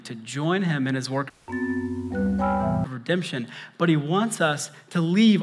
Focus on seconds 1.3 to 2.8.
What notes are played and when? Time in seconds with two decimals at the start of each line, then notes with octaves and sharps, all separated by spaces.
1.48 F#2 B3 C4 A6
2.11 D2 G3 B4 F#6
2.38 C#5 G5 G#5 B5 E6 F6
2.59 G#2 B2 E3 B3 E5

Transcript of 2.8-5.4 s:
of redemption, but he wants us to leave